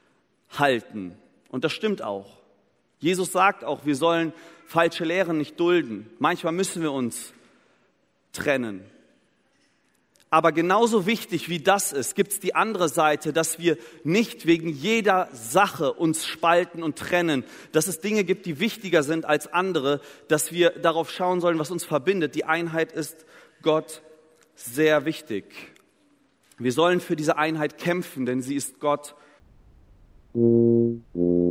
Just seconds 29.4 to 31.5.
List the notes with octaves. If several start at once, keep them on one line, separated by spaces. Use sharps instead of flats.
A#2
F2